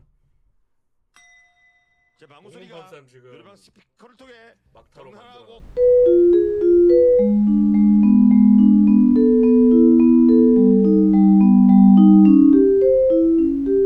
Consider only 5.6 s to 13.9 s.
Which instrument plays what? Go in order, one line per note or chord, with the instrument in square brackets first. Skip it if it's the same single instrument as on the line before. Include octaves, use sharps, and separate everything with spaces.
[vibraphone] B4
F4
G#4
F4
B4
G#3
D4
G#3
B3
G#3
D4
B3
A4
B3
E4
B3
A4
G3
D#4
G3
B3
G3
D#4
C#4
G4
C5
E4
C#4
G4